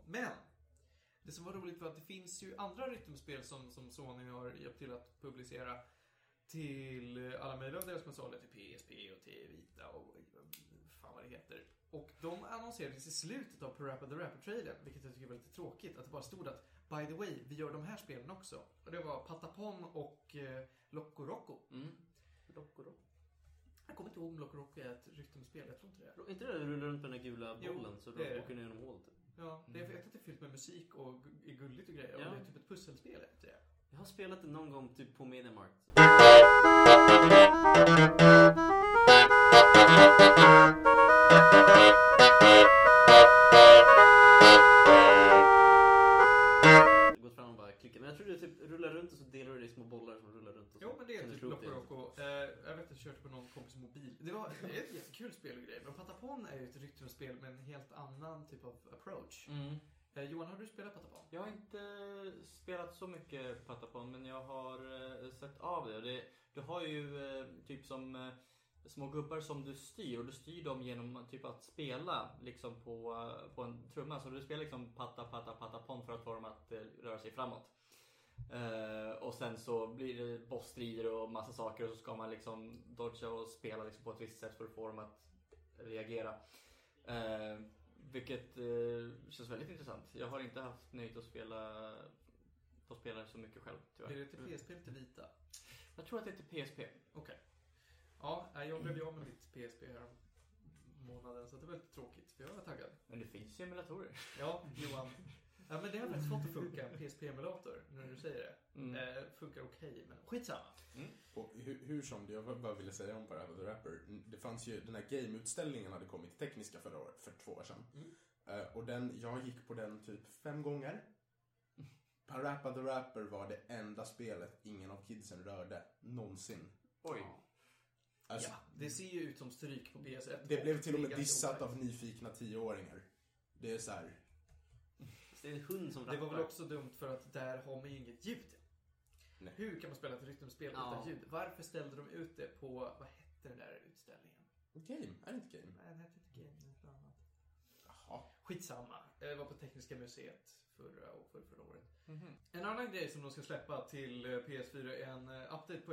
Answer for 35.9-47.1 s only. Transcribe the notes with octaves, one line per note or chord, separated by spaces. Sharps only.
D#3 G#4 B4
A#2 A#3
G#4 B4
E4 G#4
A#2 A#3
G#2 G#3
E3
G2 G3 E4 G#4
D#4
E4
D#4 G4
E2 E3
E3
D#3
E2 E3
E4
G4
G#4
A#4
B2 B3 G#4 B4
G#4 B4
A#2 A#3
G#2 G#3
E3
G2 G3
G2 G3
E3
D#3 A#4 C#5
A#4 C#5
C#5
B4 D#5
E2 E3
G2 G3
G3
G#2 G#3
C#5
B2 B3 B4 D#5
G#2 G#3
C#5 E5
B4 D#5
A#2 A#3
A#2 A#3
C#5
G#4 B4
G#2 G#3
G2 G3 A#4 C#5
G#4 B4
G4 A#4
G#4 B4
D#3 A#4 C#5
D#5
C#5 E5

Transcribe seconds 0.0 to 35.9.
Men! Det som var roligt var att det finns ju andra rytmspel som, som Sony har hjälpt till att publicera till alla möjliga av deras konsoler, till PSP och till Vita och fan vad det heter. Och de annonserades i slutet av Parappa the Rapper-trailern, vilket jag tycker var lite tråkigt. Att det bara stod att By the way, vi gör de här spelen också. Och det var Patapon och eh, Loco Roco. Mm. Rock och rock. Jag kommer inte ihåg om Loco Roco är ett rytmspel, jag tror inte det. Är inte det du rullar runt med den där gula Jo, bollen så det är du åker ner genom hålet? Ja, det är, jag vet att det är fyllt med musik och är gulligt och grejer. Ja. Och det är typ ett pusselspel, inte det? Jag har spelat det någon gång typ på Mediamarkt.